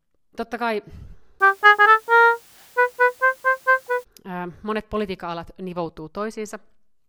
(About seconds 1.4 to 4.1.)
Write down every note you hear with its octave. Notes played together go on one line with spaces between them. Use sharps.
G4
G#4
G#4
A4
A#4
B4
B4
C5
C5
C5
B4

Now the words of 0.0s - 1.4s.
totta kai